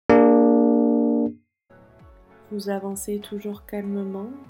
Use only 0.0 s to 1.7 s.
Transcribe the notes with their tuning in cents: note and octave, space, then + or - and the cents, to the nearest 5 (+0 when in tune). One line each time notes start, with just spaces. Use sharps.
A#3 +0 D4 +0 G#4 -35